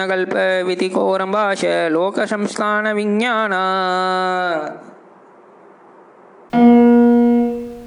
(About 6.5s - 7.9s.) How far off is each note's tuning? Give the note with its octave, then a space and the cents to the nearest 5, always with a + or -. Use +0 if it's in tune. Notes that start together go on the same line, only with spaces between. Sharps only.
A#3 +40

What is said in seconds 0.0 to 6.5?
कल्पवितिकोरम्बाश लोकसंस्थानविज्ञान।